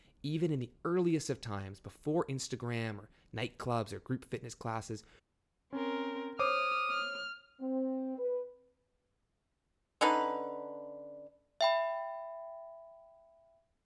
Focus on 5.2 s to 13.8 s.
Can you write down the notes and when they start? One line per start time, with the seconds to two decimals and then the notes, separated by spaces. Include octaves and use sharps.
5.73 C4 C#4 A#4
6.39 C5 C#5 D6 D#6 F6
6.91 F6
7.60 C4
8.18 B4
10.01 D3 C#4 D#4 B4
11.61 E5 G5 B5